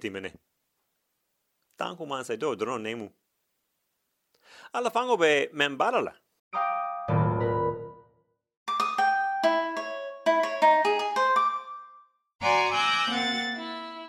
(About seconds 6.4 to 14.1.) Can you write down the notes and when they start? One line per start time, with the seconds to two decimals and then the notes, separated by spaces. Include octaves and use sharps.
6.53 F5 G5 A#5 D6 D#6 D7
7.08 D#1 B1 A2 C#4 D5 A5
7.40 A#4 B4 A#5 B5
8.68 D6
8.80 D#6
8.98 G5
9.43 E4
9.77 C#5
10.26 E4
10.43 C#5
10.62 D#4
10.85 G#4
10.99 G#4
11.16 C5
11.36 D6
12.42 F#4 D5 F#5 G#5 A#5 C6
12.72 G#5 D6 E6 F#6 G6 A#6
13.09 A#3 C4 F#5 A6
13.55 E4